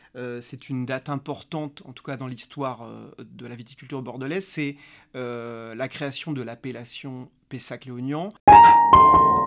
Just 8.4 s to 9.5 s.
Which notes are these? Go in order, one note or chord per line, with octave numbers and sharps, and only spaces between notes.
G#5
A#5
C6
C6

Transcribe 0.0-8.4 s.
Euh, c'est une date importante, en tout cas dans l'histoire euh, de la viticulture bordelaise, c'est la création de l'appellation Pessac-Léognan.